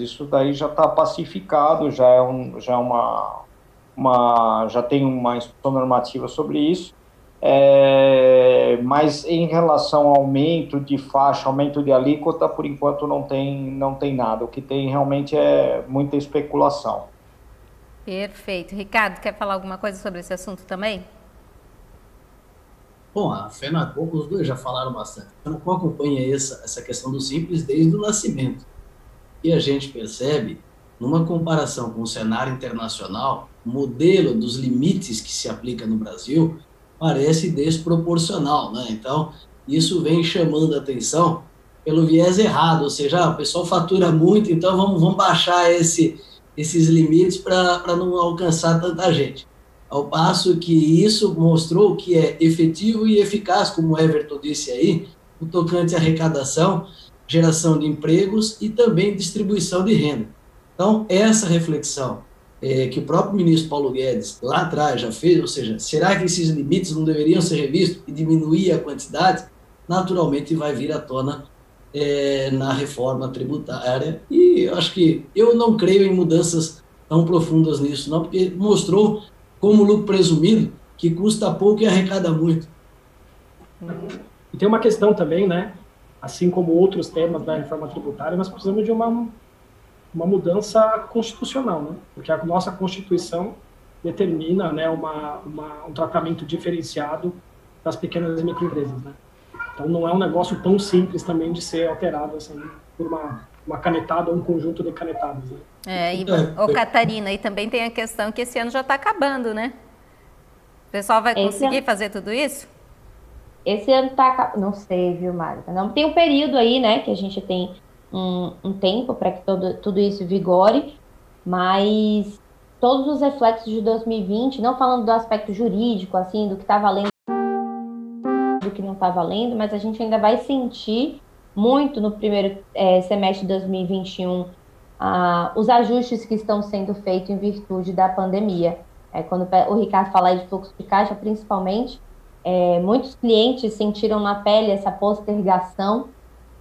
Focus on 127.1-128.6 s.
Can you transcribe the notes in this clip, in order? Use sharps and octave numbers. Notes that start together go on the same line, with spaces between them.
A#3 G4
C4 G4